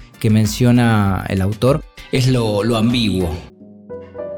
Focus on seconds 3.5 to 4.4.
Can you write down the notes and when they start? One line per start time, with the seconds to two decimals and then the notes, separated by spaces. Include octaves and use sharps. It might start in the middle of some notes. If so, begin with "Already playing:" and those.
Already playing: G#2 F#3
3.60 G#2
3.89 F#2 B4
4.14 B4
4.18 F#3 D5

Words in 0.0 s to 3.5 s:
que menciona el autor es lo, lo ambiguo,